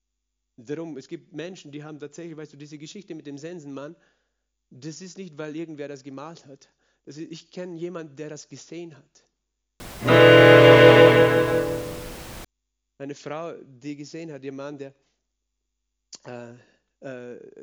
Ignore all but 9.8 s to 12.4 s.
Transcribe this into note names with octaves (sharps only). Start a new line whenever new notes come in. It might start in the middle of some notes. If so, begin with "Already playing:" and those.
B2 D3 E3 G#3